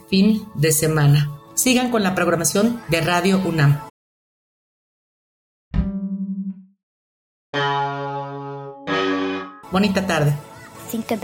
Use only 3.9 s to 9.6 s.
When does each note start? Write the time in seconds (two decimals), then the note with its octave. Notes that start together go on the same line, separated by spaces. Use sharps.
5.74 F#3 G3
7.54 C#3
8.87 F#2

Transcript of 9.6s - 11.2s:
Bonita tarde.